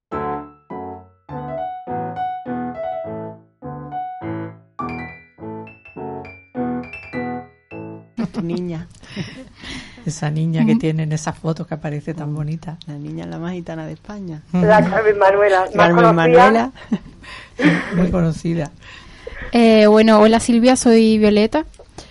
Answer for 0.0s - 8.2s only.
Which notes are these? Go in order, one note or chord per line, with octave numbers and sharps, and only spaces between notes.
D2 D3 F#3 A3 E6
F#2 F#3 A3 B5
D2 D3 B3 A5
F#5
E5
F#5
A1 A2 F#3 B3
F#5
E2 B2 B3
E5
F#5
E5
A1 A2 E3 A3
D2 D3 B3
F#5
A1 A2 E3
E1 E2 B2 D6
D7
B6
D7
A1 A2 E3 A3
E7
E7
F#1 F#2 F#3 A3
D7
E2 B2 B3
D7
E7
D7
E2 B2 B3 B6
A1 A2 E3 A3 E7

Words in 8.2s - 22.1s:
tu niña. Esa niña que tiene en esas fotos que aparece tan bonita. La niña la más gitana de España. La Carmen Manuela, más Carmen conocida. Manuela. Muy conocida. Eh, bueno, hola Silvia, soy Violeta.